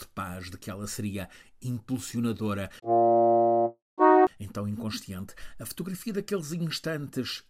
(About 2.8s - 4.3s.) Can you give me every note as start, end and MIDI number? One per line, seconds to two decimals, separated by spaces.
2.85 3.66 46
4.00 4.24 63
4.00 4.24 66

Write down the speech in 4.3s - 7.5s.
então inconsciente. A fotografia daqueles instantes